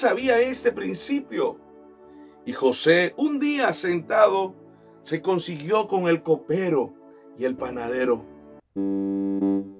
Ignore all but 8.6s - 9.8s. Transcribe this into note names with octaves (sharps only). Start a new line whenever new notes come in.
G2
G2